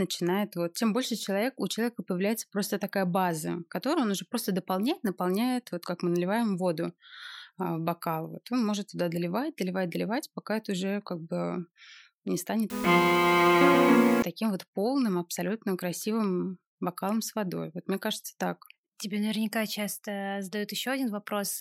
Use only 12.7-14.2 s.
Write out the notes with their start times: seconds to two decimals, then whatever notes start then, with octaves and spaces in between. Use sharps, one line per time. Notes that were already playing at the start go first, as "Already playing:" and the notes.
Already playing: G#3 B3
12.84 F3
13.61 C#4
13.74 B3
13.88 A#3 C#4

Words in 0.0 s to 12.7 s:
начинает, вот, тем больше человек, у человека появляется просто такая база, которую он уже просто дополняет, наполняет, вот как мы наливаем воду а, в бокал. Вот он может туда доливать, доливать, доливать, пока это уже как бы не станет